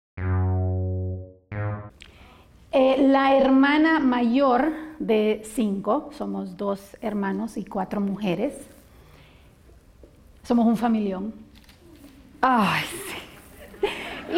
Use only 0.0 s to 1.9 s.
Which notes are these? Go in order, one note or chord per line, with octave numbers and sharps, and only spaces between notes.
F#2
G#2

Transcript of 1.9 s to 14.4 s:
Eh, la hermana mayor de cinco, somos dos hermanos y cuatro mujeres. Somos un familión. Ay, sí.